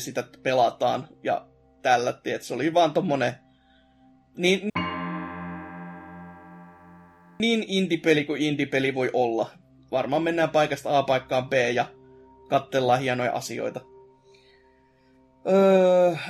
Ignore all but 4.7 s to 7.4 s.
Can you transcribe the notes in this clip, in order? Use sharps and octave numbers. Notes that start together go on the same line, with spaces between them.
F2 D#4 C6 C#7 F7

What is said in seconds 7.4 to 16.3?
niin indie-peli kuin indie-peli voi olla. Varmaan mennään paikasta A paikkaan B ja katsellaan hienoja asioita. Öö,